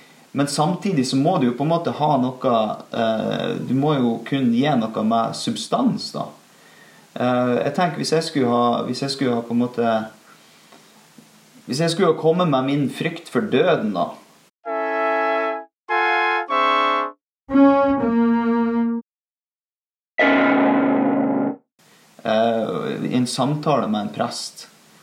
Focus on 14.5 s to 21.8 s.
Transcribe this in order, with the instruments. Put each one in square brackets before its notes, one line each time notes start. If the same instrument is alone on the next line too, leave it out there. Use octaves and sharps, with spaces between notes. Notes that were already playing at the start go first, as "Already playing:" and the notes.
[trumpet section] C#4 E4 A4 E5 G#5
F4 A4 F5 F#5 G#5 C6
C4 D4 G#4 C5 E5 C#6
[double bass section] C#4
A#3
[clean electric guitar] D2 B2 C#4 A#4 D#5 E5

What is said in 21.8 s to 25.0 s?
eh, i en samtale med en prest,